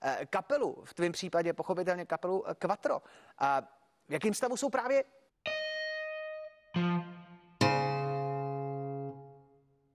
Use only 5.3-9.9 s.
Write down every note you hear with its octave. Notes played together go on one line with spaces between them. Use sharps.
D#5
F3
C#3 C5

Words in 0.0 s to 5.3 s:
kapelu, v tvém případě pochopitelně kapelu Quattro. A v jakém stavu jsou právě